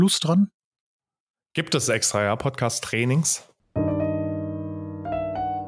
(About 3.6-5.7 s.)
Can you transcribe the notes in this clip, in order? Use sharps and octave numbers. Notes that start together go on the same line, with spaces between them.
G2 D#3 D#5
D5
D#5
F5
E5
F#5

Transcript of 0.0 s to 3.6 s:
Lust dran? Gibt es extra, ja, Podcast-Trainings?